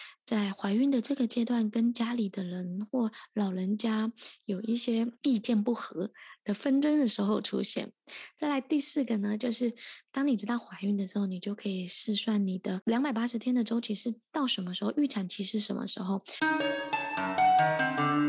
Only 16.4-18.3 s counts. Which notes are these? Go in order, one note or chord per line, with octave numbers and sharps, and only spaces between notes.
D#4
C#5
A5
F#2
F#5
D#3
C4
D3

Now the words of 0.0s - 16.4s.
在怀孕的这个阶段，跟家里的人或老人家有一些意见不合的纷争的时候出现。再来第四个呢，就是当你知道怀孕的时候，你就可以试算你的两百八十天的周期是到什么时候，预产期是什么时候，